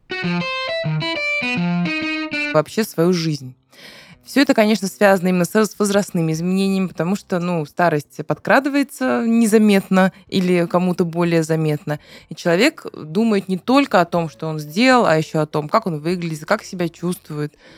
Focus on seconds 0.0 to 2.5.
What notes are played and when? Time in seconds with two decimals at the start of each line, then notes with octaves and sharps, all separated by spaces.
0.11 F#4
0.24 F3
0.41 C5
0.69 E5
0.85 D#3
1.02 E4
1.16 D5
1.42 B3
1.57 F3
1.85 D#4
2.02 D#4
2.33 D4